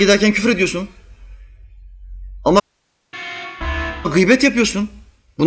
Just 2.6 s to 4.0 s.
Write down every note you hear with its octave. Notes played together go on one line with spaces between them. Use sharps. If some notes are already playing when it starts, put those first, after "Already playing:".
F4 F#4
D2 A2 B3 E4 C6